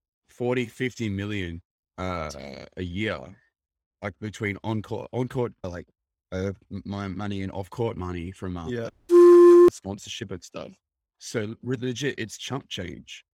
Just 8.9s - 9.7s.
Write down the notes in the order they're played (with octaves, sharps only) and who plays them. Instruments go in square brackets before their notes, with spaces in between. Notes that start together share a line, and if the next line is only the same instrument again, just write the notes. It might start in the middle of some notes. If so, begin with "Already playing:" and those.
[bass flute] F4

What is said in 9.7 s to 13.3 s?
sponsorship and stuff. So legit, it's chump change.